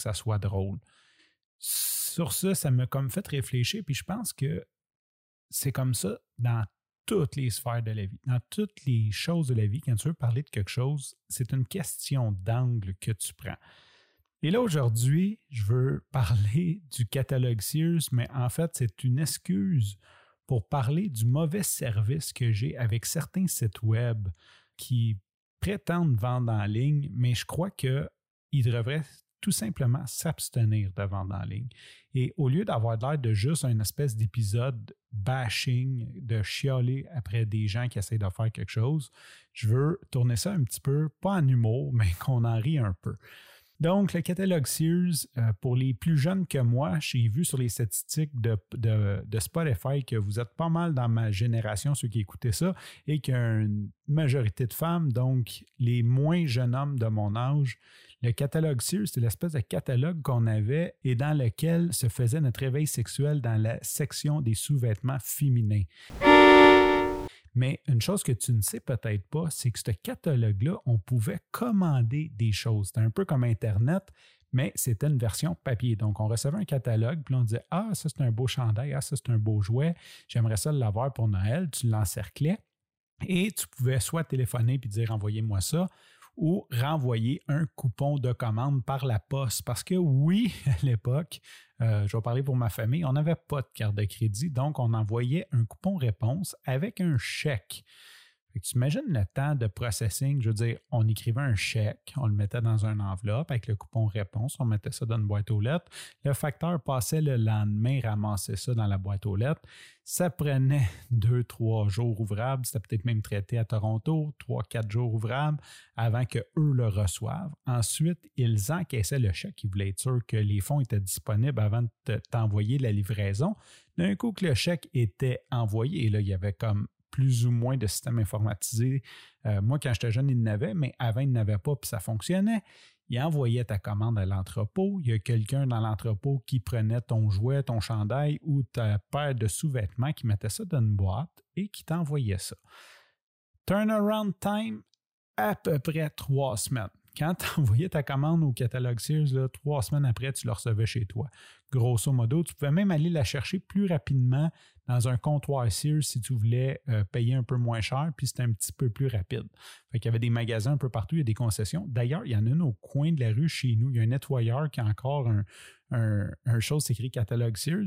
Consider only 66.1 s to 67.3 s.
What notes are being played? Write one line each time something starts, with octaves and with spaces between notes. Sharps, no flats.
D4 F#4 A4 A#4